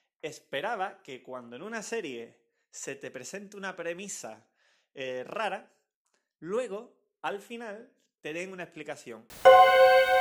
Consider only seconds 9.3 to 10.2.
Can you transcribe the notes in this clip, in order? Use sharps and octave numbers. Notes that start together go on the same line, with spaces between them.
C5 F#5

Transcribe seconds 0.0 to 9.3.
esperaba que cuando en una serie se te presente una premisa eh, rara, luego, al final, te den una explicación.